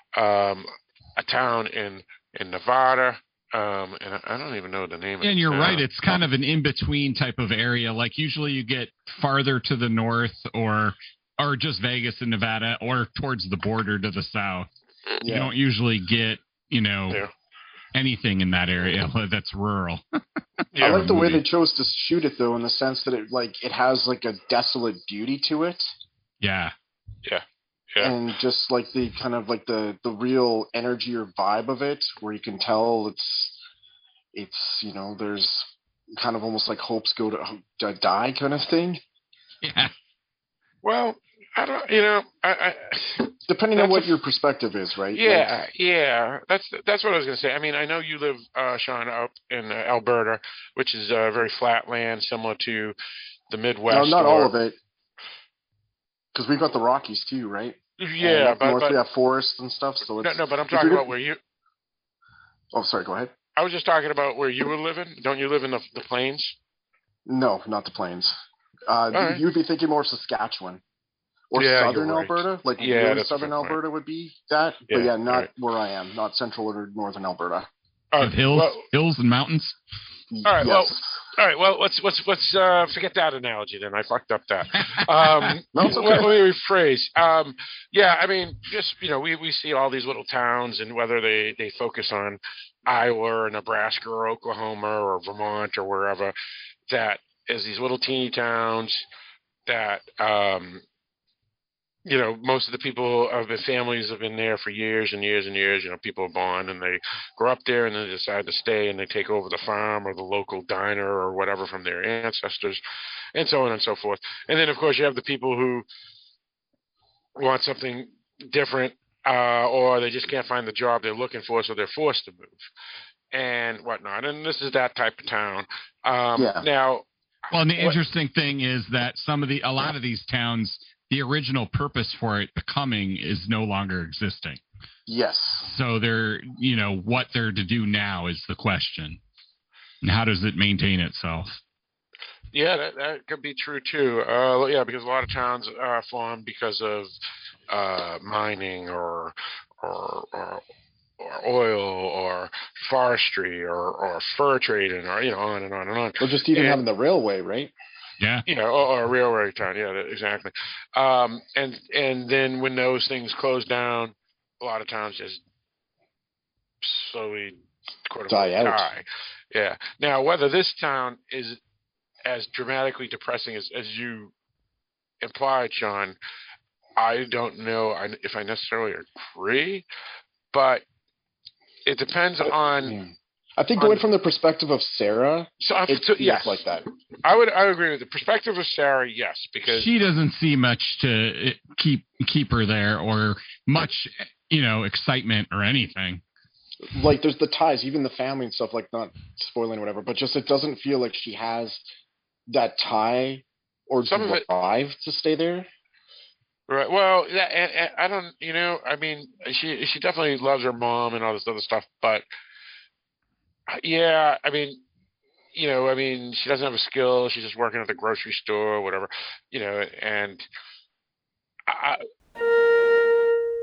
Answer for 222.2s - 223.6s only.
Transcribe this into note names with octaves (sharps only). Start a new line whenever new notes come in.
A#4